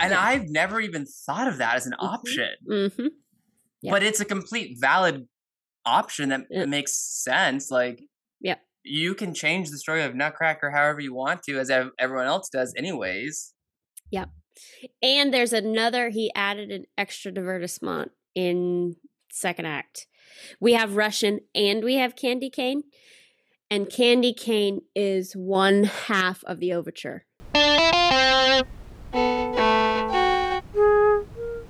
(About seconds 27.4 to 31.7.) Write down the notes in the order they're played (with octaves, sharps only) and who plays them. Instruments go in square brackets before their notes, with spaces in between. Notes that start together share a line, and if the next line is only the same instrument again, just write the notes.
[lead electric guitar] D4
E4
F4
C4
[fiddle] B3 A4
A3 B4
F#4 G5
[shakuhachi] G#4
A#4